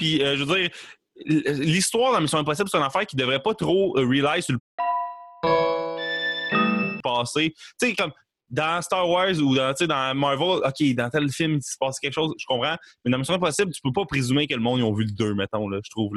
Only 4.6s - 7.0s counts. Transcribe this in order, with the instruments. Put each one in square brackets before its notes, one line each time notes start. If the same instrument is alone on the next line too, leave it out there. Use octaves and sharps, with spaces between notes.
[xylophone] F5 B5
[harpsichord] E3 C#5
[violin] A6
[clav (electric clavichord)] E3 G3 A3 [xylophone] D#6 A#6 [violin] E7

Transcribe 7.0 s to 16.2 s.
passé. Tu sais, comme dans Star Wars ou dans, tu sais, dans Marvel, OK, dans tel film, il se passe quelque chose, je comprends. Mais dans Mission Impossible, tu peux pas présumer que le monde, ils ont vu le 2, mettons, là, je trouve.